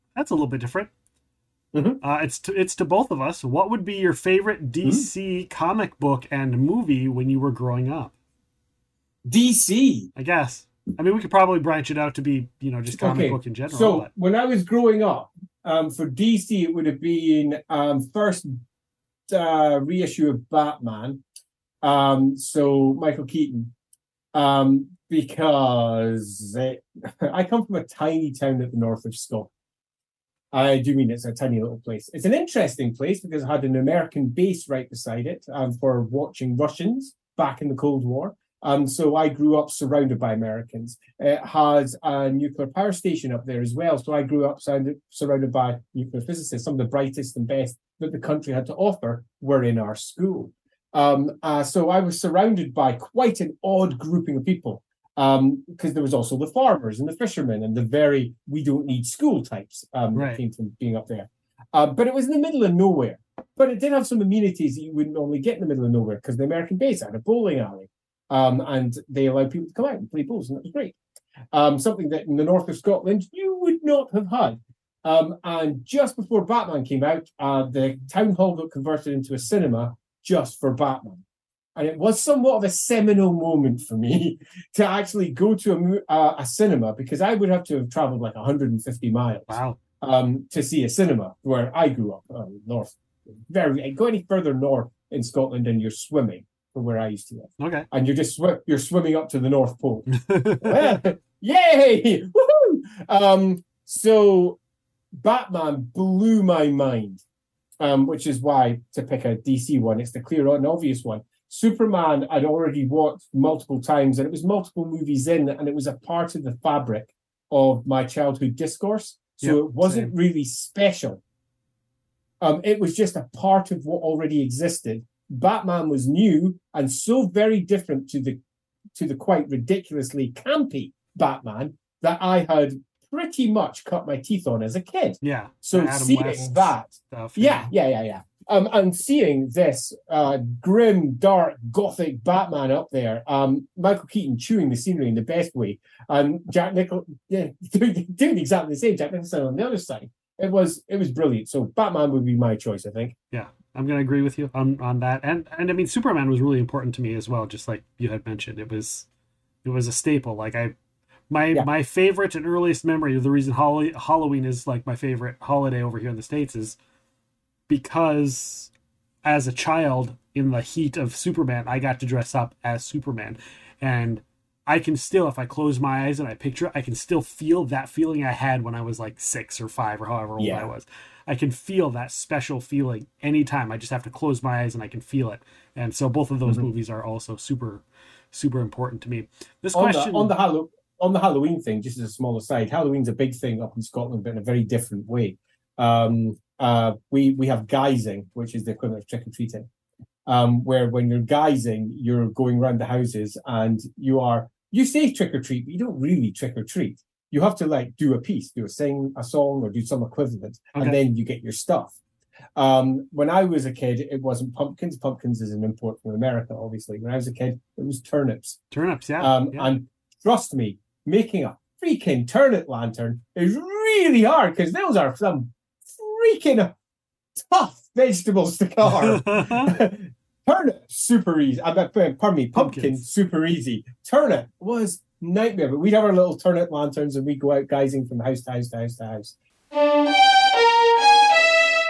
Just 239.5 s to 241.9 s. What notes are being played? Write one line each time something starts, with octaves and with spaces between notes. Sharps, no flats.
D4
G5
A#4
G#5
E5